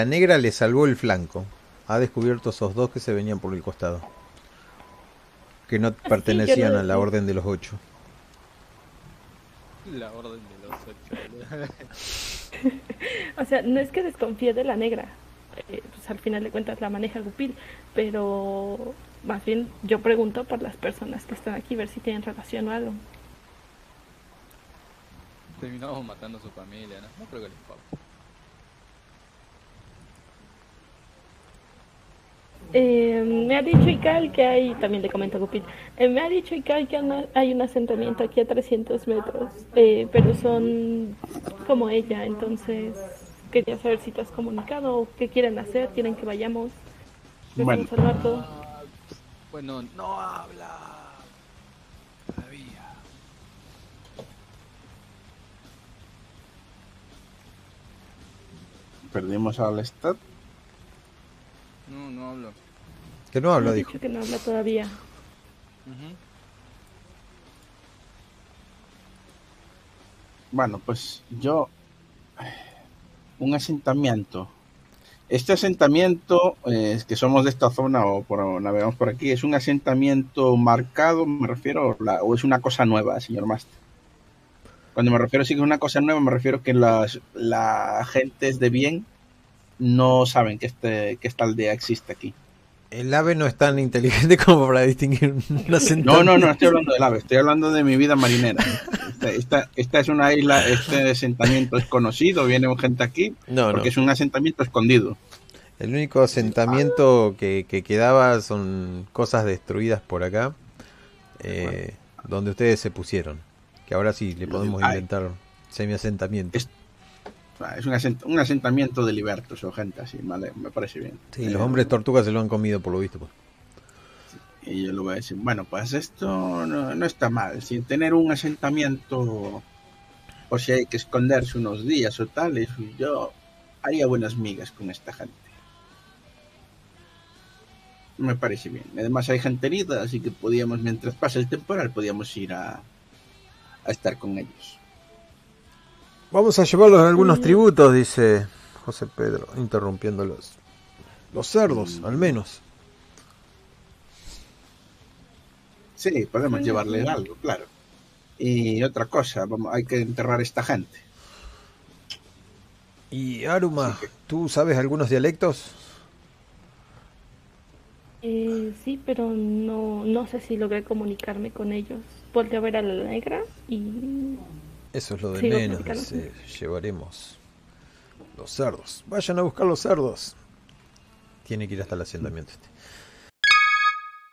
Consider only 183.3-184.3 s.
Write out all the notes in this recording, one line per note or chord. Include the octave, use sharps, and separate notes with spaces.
D#6 G#6 C#7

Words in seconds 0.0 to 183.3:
negra le salvó el flanco. Ha descubierto esos dos que se venían por el costado. Que no pertenecían yo lo- a la orden de los ocho. La orden de los ocho. O sea, no es que desconfíe de la negra. eh, pues al final de cuentas la maneja Gupil. Pero más bien yo pregunto por las personas que están aquí, ver si tienen relación o algo. Terminamos matando a su familia, ¿no? No creo que les importe. Eh, me ha dicho Ical que hay, también le comento a Gupil, eh, me ha dicho Ical que hay un asentamiento aquí a 300 metros, eh, pero son como ella, entonces quería saber si te has comunicado o qué quieren hacer, quieren que vayamos. Bueno. Bueno, no habla. Todavía. perdimos al Lestat. No, no hablo. Que no Me hablo, ha dijo. que no habla todavía. Bueno, pues yo... Un asentamiento. Este asentamiento, eh, es que somos de esta zona o por, navegamos por aquí, ¿es un asentamiento marcado, me refiero, o la- o es una cosa nueva, señor Master? Cuando me refiero sí que es una cosa nueva, me refiero que las la gentes de bien no saben que, este, que esta aldea existe aquí. El ave no es tan inteligente como para distinguir un No, asentamiento. no, no estoy hablando del ave, estoy hablando de mi vida marinera. Esta, esta, esta es una isla, este asentamiento es conocido, viene gente aquí, No, no. porque es un asentamiento escondido. El único asentamiento que, que quedaba son cosas destruidas por acá, eh, donde ustedes se pusieron. Que ahora sí le podemos Ay. inventar semi-asentamiento. Es un, asent- un asentamiento de libertos o gente así, ¿vale? Me parece bien. Sí, Eh, los hombres tortugas se lo han comido por lo visto. pues. Y yo le voy a decir, bueno, pues esto no, no está mal. Sin tener un asentamiento, por si hay que esconderse unos días o tales, yo haría buenas migas con esta gente. Me parece bien. Además hay gente herida, así que podíamos, mientras pasa el temporal, podíamos ir a, a estar con ellos. Vamos a llevarlos a algunos Mm. tributos, dice José Pedro, interrumpiéndolos. Los cerdos, al menos. Sí, podemos llevarles algo, claro. Y otra cosa, vamos, hay que enterrar a esta gente. Y Aruma, ¿tú sabes algunos dialectos? Eh, sí, pero no, no sé si logré comunicarme con ellos. Volté a ver a la negra y Eso es lo de Sigo menos, dice, llevaremos los cerdos. Vayan a buscar los cerdos. Tiene que ir hasta el asentamiento este.